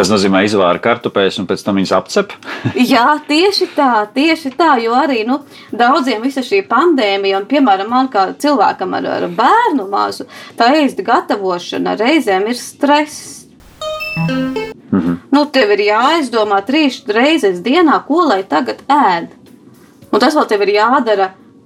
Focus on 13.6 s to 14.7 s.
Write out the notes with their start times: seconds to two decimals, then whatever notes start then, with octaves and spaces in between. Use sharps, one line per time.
13.81 D#5
14.00 E7
14.16 E3
14.28 C4
14.56 A4